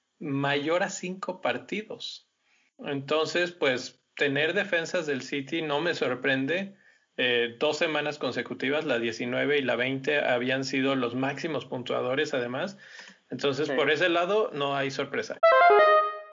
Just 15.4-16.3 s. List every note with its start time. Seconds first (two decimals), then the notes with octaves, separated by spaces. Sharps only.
15.43 E5
15.52 C5
15.61 F5
15.70 G#4
15.79 D#5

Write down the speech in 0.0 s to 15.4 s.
mayor a cinco partidos. Entonces, pues tener defensas del City no me sorprende. Eh, dos semanas consecutivas, la 19 y la 20, habían sido los máximos puntuadores además. Entonces, por ese lado, no hay sorpresa.